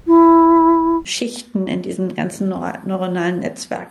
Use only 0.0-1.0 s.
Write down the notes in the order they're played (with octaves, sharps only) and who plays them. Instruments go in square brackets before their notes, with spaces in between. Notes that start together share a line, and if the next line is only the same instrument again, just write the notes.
[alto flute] E4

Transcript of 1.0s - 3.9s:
Schichten in diesem ganzen neuronalen Netzwerk.